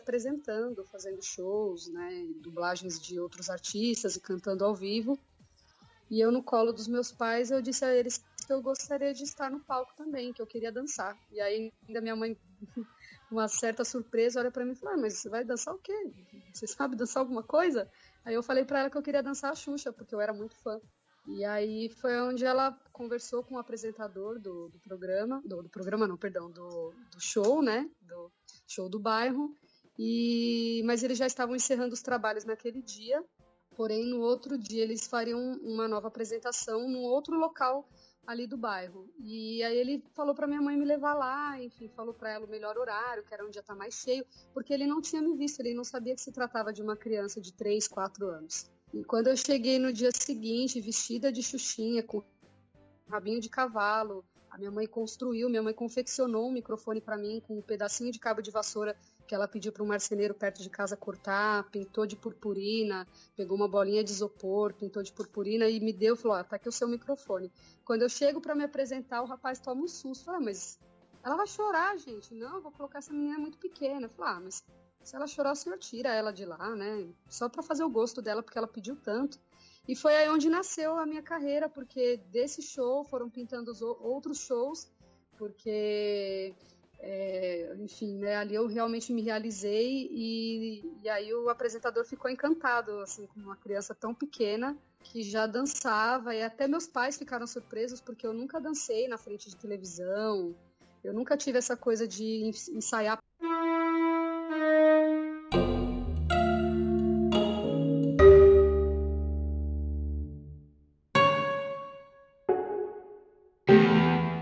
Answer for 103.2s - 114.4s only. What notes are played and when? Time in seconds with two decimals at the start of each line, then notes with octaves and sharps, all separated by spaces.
103.42 E4
104.50 D#4
105.52 F1 F2 B3 G5
106.06 D#2
106.30 A3 F4 E5 F5
107.32 D#4 G#4
107.63 D#3 A#3 C#4
108.19 D2 G4 D5
111.15 C#5
112.49 F#4 G#4
113.69 E2 A3 G4